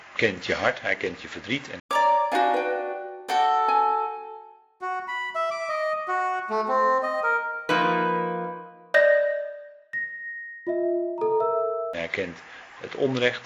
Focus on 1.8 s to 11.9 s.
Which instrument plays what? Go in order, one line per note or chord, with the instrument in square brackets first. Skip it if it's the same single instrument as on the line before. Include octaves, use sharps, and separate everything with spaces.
[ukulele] C#5 [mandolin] D5 A#5 D6
[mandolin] D4 F#4 [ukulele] D#4 F5 G#5
[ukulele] B4 G5
[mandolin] F#4 A4 G5 [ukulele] D5 F#5
[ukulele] G#5
[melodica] F#4
B5
E5
D6
D#5
F#4
A3
C4
D#5
A#4
[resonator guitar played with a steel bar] F3 A#3 D#4 B4
[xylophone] D5 D#5 G6 A#6
[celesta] A#6
F4 D#5 E5
A4 A#5
A#4 E5 E6